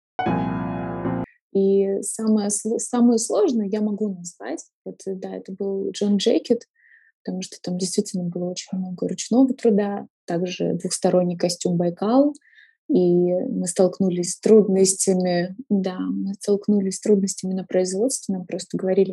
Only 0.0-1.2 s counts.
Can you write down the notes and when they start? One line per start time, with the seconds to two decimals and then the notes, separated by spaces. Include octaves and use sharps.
0.19 F#5
0.26 C2 A#2 F3 C4 G#5
1.04 A#2 F3 C4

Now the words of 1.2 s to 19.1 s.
И самое, самую сложную я могу назвать, вот, да, это был Джон Джекет, потому что там действительно было очень много ручного труда, также двухсторонний костюм Байкал, и мы столкнулись с трудностями, да, мы столкнулись с трудностями на производстве, нам просто говорили,